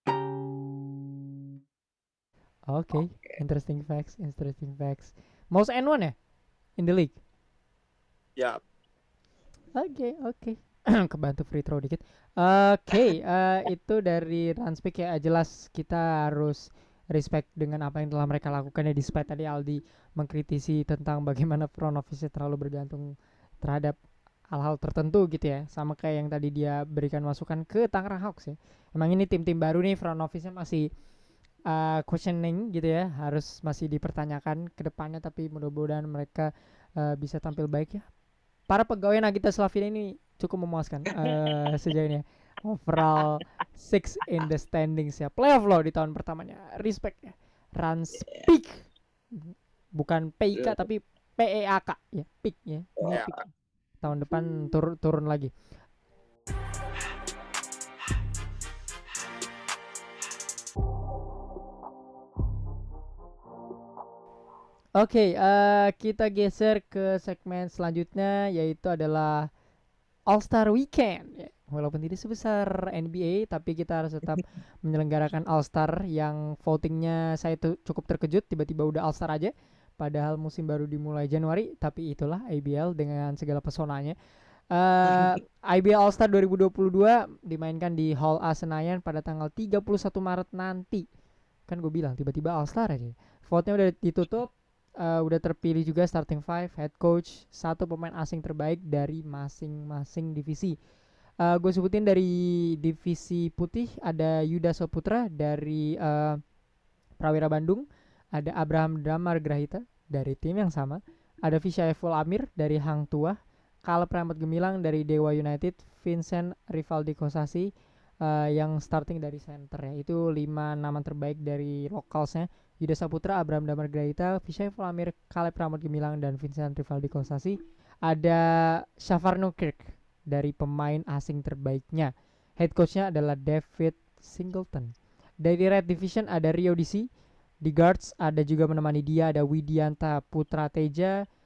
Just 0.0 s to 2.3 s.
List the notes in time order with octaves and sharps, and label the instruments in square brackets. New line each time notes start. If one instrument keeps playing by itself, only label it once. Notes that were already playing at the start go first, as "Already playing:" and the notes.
[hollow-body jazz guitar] C#3 G4 A#5